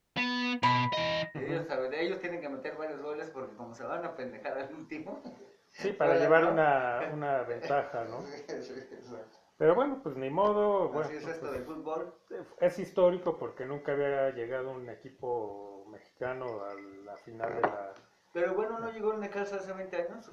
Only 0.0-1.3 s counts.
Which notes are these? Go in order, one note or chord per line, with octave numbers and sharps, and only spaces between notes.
B3
B2 B5
E3 D#5